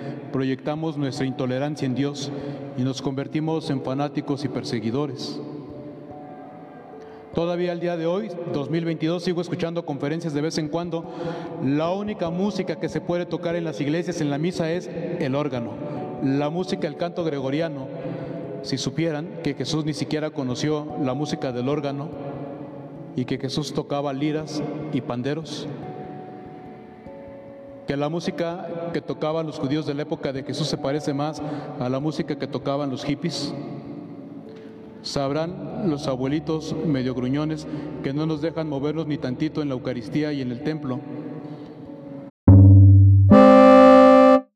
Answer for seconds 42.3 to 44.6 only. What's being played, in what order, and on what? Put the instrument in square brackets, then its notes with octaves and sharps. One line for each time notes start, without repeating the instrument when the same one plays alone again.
[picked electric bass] G2 C#4 D4
[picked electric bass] G#3 [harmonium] C4 D5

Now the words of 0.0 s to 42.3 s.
proyectamos nuestra intolerancia en Dios y nos convertimos en fanáticos y perseguidores. Todavía al día de hoy, 2022, sigo escuchando conferencias de vez en cuando. La única música que se puede tocar en las iglesias, en la misa, es el órgano. La música, el canto gregoriano. Si supieran que Jesús ni siquiera conoció la música del órgano, y que Jesús tocaba liras y panderos, que la música que tocaban los judíos de la época de Jesús se parece más a la música que tocaban los hippies. Sabrán los abuelitos medio gruñones que no nos dejan movernos ni tantito en la Eucaristía y en el templo.